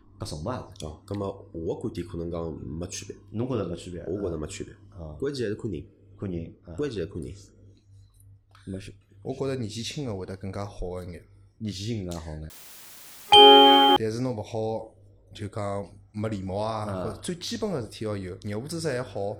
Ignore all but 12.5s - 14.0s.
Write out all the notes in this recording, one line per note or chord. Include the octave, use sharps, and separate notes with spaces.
C#4 F#4 G#4 G#5 G7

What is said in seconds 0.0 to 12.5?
搿种嘛，哦，葛末我个观点可能讲没区别，侬觉着没区别？我觉着没区别，啊，关键还是看人，看人啊，关键还看人。没事我觉着年纪轻个会得更加好一眼。年纪轻更加好眼。